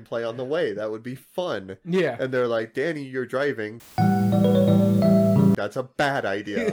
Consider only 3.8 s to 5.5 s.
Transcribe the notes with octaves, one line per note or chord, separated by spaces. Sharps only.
A2 E3 G3 F#5
A2 E3 G3 D5
B4
C#5
A2 E3 G3 D5
A2 E3 G3 E5
C#3 E3 G3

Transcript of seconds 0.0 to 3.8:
play on the way. That would be fun. Yeah, And they're like, Danny, you're driving.